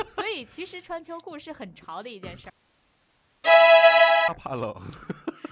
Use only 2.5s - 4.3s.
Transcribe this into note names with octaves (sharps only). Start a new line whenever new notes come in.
E5 G#5 B5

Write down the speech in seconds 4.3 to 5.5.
他怕冷。